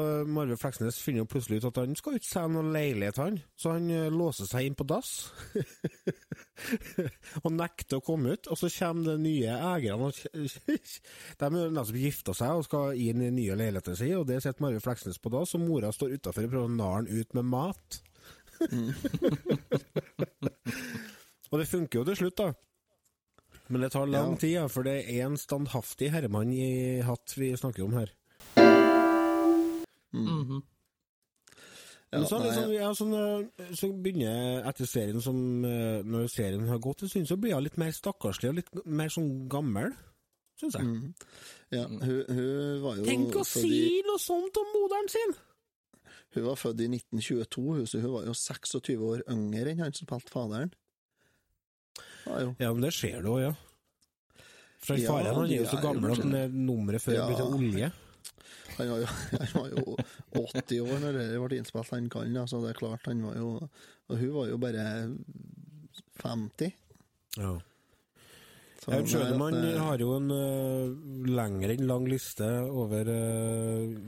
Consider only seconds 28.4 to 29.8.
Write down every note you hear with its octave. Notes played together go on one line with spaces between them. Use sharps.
E4 G4 D5 F5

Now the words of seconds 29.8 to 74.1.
Mhm. Ja, Men så, nei, liksom, ja, sånn, eh, så begynner jeg etter serien som eh, Når serien har gått en stund, så blir hun litt mer stakkarslig og litt mer sånn gammel, syns jeg. ja, hun, hun var jo Tenk å si i- noe sånt om moderen sin! Hun var født i 1922, hun, så hun var jo 26 år yngre enn han som spilte faderen. Ja, jo. Ja, men det ser du òg, ja. For Ja, faren han er jo så gammel At er nummeret før Ja. blir til olje. Han var jo, han var jo 80 år når det ble innspilt, han kan, så det er klart, han var jo Og hun var jo bare 50. Ja. Jeg Aud man Schønemann eh, har jo en uh, lengre enn lang liste over uh,